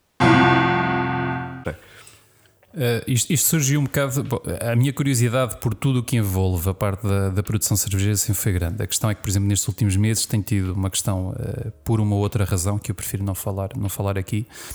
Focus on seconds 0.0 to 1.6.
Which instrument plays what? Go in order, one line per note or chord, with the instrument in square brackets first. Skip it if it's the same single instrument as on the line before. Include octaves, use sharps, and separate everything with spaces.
[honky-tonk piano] C2 F2 A2